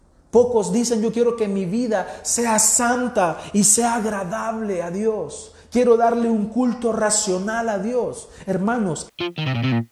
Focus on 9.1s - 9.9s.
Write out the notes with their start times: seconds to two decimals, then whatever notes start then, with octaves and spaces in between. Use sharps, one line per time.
9.20 F3
9.38 D#3
9.46 C3
9.55 A#2
9.63 C3
9.72 A#2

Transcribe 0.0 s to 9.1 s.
Pocos dicen, yo quiero que mi vida sea santa y sea agradable a Dios. Quiero darle un culto racional a Dios. Hermanos,